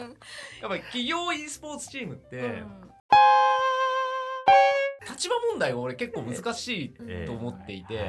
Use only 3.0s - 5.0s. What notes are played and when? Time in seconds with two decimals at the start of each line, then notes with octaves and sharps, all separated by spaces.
3.12 C5 G#5
4.48 C#5 G5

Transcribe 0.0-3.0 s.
やっ ぱり企業 e スポーツチームって、うん。